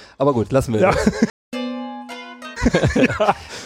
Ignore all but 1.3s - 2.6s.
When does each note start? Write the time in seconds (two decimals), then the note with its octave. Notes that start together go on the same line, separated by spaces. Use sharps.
1.53 B3 C5 D5 G#5
2.09 F4 B4 F5
2.42 A3 D#5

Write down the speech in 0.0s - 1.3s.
Aber gut, lassen wir Ja.